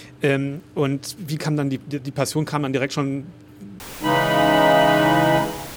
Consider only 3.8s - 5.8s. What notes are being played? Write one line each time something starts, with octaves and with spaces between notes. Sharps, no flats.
C#3 E3 G#3 D#4 B5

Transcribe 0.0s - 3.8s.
ähm, und wie kam dann die, die Passion, kam dann direkt schon